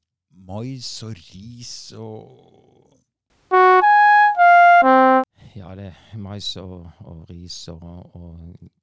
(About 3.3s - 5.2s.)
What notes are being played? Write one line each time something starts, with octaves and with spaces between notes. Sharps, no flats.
F#4
G#5
F5
C4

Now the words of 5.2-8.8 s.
Ja, det er mais og, og ris og, og